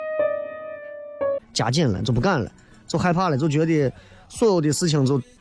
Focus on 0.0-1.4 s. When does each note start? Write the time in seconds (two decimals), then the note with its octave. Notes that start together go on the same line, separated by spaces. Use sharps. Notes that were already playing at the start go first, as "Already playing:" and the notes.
Already playing: D#5
0.19 D5
1.21 C#5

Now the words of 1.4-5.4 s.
加紧了，就不敢了，就害怕了，就觉得所有的事情就，